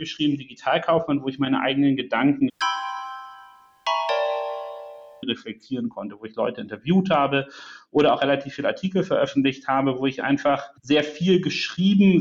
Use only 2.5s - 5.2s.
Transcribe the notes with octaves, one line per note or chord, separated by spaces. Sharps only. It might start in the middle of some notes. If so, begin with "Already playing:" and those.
G5 B5 C6 E6 G6 G#6
E5 G#5 A#5 B5 C#6
A#4 C#5 D5 G5 A5 C6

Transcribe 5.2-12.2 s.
reflektieren konnte, wo ich Leute interviewt habe oder auch relativ viele Artikel veröffentlicht habe, wo ich einfach sehr viel geschrieben,